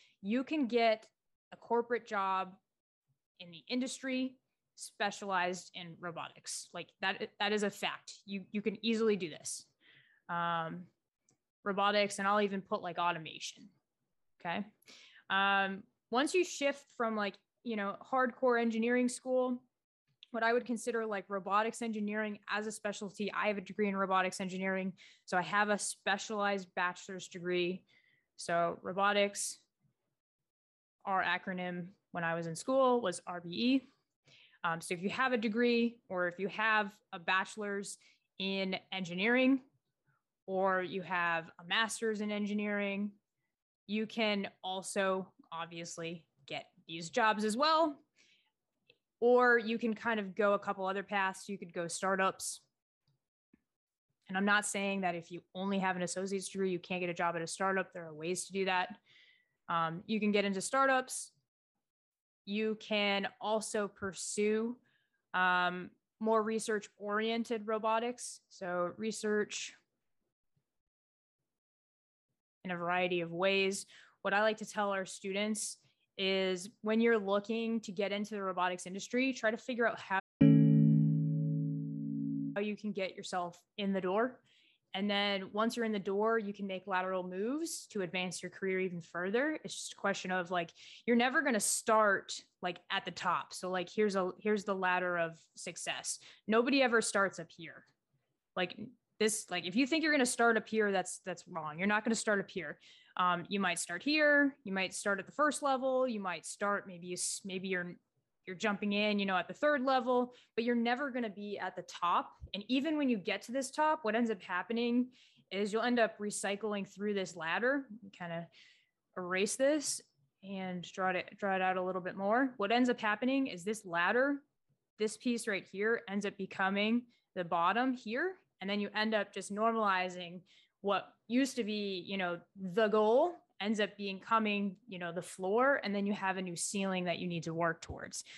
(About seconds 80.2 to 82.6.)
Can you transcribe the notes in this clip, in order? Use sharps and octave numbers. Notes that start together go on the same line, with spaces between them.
D#3 A3 C#4